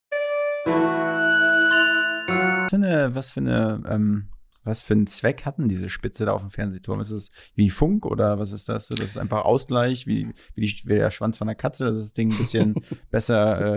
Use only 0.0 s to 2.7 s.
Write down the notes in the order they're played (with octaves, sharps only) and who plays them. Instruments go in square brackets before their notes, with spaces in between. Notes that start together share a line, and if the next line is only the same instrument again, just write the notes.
[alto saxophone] D5
[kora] E3 A3 [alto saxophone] E4 [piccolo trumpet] F#4
[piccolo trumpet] F#6
[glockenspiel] C6 A6 F7
[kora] F#3 [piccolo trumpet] F4 [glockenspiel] E6 F#6 C#7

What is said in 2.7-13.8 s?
für eine, was für eine ähm, was für einen Zweck hatten diese Spitze da auf dem Fernsehturm? Ist es wie Funk oder was ist das? Das ist einfach Ausgleich, wie, wie, die, wie der Schwanz von der Katze, dass das Ding ein bisschen besser